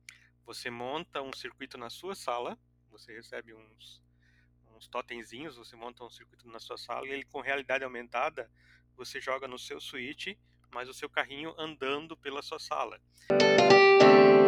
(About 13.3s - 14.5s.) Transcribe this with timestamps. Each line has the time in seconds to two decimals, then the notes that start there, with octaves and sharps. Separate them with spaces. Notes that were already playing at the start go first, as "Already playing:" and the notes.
Already playing: D2 D3 G3 B3
13.40 A4
13.58 F4
13.70 G4
14.00 E2 D3 A3 C4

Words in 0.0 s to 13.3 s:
Você monta um circuito na sua sala, você recebe uns uns totemzinhos, você monta um circuito na sua sala e ele com realidade aumentada, você joga no seu Switch, mas o seu carrinho andando pela sua sala.